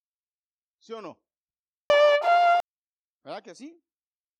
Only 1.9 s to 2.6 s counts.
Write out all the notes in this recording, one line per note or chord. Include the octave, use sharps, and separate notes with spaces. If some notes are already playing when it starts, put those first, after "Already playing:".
Already playing: D5
F5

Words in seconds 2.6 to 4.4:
¿Verdad que sí?